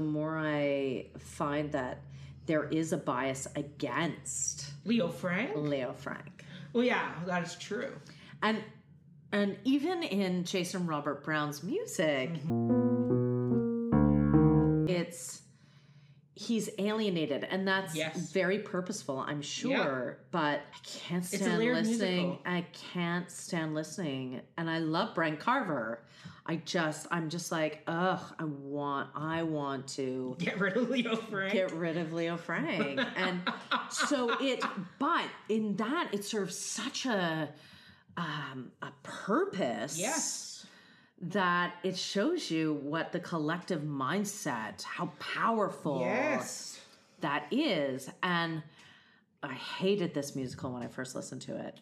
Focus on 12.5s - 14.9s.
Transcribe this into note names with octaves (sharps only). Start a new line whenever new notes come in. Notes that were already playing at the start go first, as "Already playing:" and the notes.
Already playing: A#2
B3
B2
A#3
D2
D#3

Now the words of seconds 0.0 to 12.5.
more I find that there is a bias against Leo Frank. Leo Frank. Well, yeah, that is true. and and even in Jason Robert Brown's music, Mm-hmm.